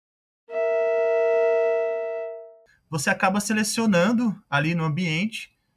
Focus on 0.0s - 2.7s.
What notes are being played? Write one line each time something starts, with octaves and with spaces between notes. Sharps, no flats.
A#4 E5